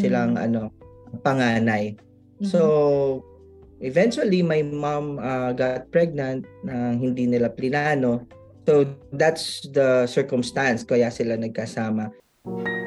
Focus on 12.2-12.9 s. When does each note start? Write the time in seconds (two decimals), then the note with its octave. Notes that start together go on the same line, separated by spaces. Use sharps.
12.45 A#2 F#3 A#3
12.66 A#6